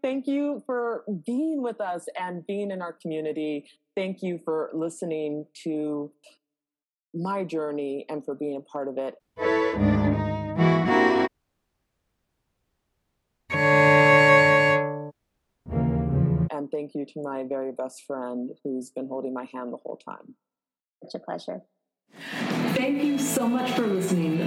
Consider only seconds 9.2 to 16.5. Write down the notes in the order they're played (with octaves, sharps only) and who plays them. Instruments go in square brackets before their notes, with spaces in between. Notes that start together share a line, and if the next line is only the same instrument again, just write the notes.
[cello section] E4 A4 B4 C#5
D2 G#2 D#3 D4
D#4
E3 G#3 A#3 E4 F#4
A#3 C4 D4 E4 F#4 G4
[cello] D3 C#5
[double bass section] D#2 C#3 E3 A#3
E2 A2 C#3 E3 F3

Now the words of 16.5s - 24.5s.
And thank you to my very best friend who's been holding my hand the whole time. Such a pleasure. Thank you so much for listening.